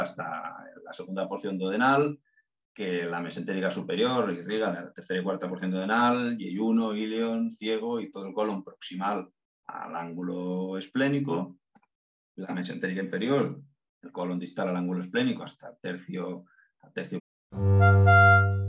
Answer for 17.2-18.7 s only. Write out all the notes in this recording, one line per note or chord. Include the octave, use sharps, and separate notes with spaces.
G2
F5
F5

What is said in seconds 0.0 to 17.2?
hasta la segunda porción duodenal, que la mesentérica superior irriga la tercera y cuarta porción duodenal, yeyuno, ilion, ciego y todo el colon proximal al ángulo esplénico, la mesentérica inferior, el colon distal al ángulo esplénico hasta tercio, tercio